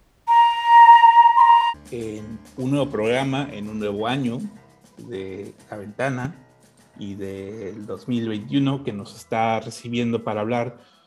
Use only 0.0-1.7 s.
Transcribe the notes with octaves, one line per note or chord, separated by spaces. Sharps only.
A#5
C6
A#5